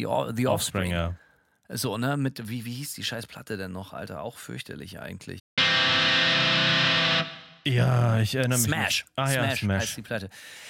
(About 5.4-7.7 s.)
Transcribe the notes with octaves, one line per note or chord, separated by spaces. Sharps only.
E3 C4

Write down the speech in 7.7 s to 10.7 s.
Ja, ich erinnere mich. Smash. Ah, ja, Smash, Smash heißt die Platte.